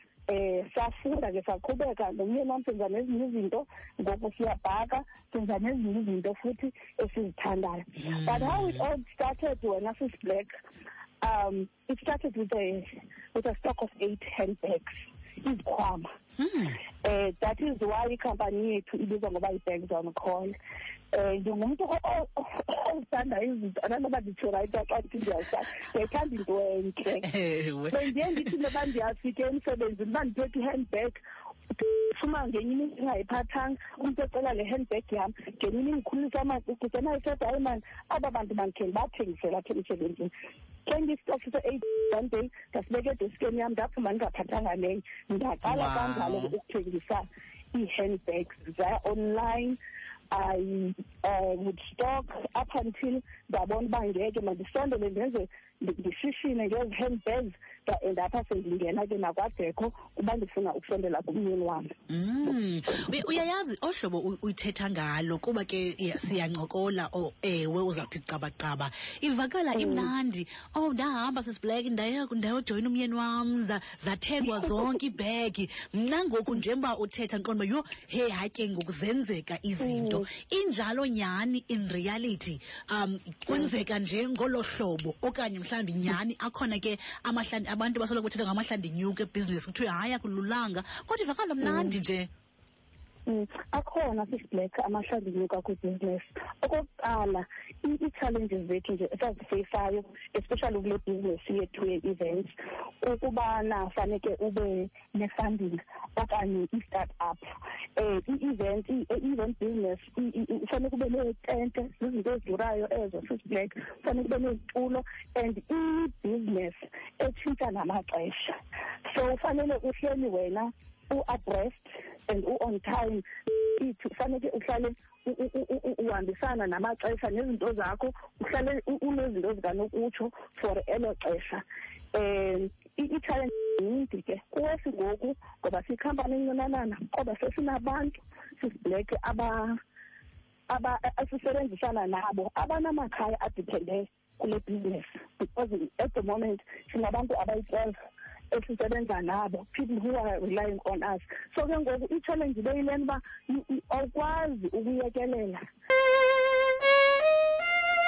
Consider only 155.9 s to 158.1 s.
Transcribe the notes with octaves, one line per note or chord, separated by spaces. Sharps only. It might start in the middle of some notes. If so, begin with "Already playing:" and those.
Already playing: C5
C#5
D#5
F5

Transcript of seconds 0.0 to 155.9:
eh safunda ke saqhubeka. Nomyeni wam senza nezinye izinto ngoku siyabhaka senza nezinye izinto futhi esizithandayo. But how it all started wena sisiblack um it started with a with a stock of eight handbags. Izikhwama Hmm. eh that is why ikhampani yethu ibizwa ngoba on the call eh ndingumuntu othanda izinto ananoba nditsho right xa ndithi ndiyayithanda into entle ewe so ndiye ndithi noba ndiyafika emsebenzini uba ndiphethe i-handbag fuma ngenye imini ndingayiphathanga umntu ecela le handbag yam ngenye imini ndikhulisa amacici senayisetha hayi mani aba bantu bandikhe ndibathengisela apha emsebenzini ke ngistof se-eight one day ndasibeka edeskeni yam ndaphuma ndingaphathanga leyo ndaqala kanjalo ukuthengisa ii-handbags za-online I uh, would stock up until ndabona uba ngeke mandisondele ndenze ndishishine ngezi handbags and apha sendingena ke nakwadekho kuba ndifuna ukusondela kumyeni wam Mm. Uyayazi ohlobo uyithetha ngalo kuba ke siyancokola o ewe uzawuthi qabaqaba. Ivakala imnandi. Oh ndahamba sisiblack ndayojoyina umyeni wam zathengwa zonke iibhegi. Mna ngoku njengoba uthetha ndiqonda uba yho hey hatye ngoku zenzeka izinto. Mm. injalo nyhani in reality? Um kwenzeka nje ngolo hlobo okanye mhlawumbi nyhani akhona ke amahlandi abantu basoloko bethetha ngamahlandi nyuke ebhizinesi kuthiwe hayi akululanga. Kodwa ivakala mnandi nje. Mm, akhona sisiblack amahlambi nyuka kwibhizinesi okokuqala i- ii-challenges zethu nje esazifeyisayo especially kule bhizinesi yethu ye-events ukubana faneke ube ne-funding okanye i-start up um i-event i-event business i- i- i- faneke ube neetente zizinto ezidurayo ezo sisiblack faneke ube nezitulo and i-business etshintsha namaxesha. So ufanele uhleli wena u-abreast and u-on time ithi faneke uhlale uhambisana namaxesha nezinto zakho uhlale unezinto zikanokutsho for elo xesha. Um i-challenge yindi ke kuwesi ngoku ngoba siyikhampani encinanana sesinabantu nabo abanamakhaya adiphende kule business because at the moment sinabantu abayi-twelve esisebenza nabo people who are relying on us. So ke ngoku i-challenge beyileni uba i- i- awukwazi ukuyekelela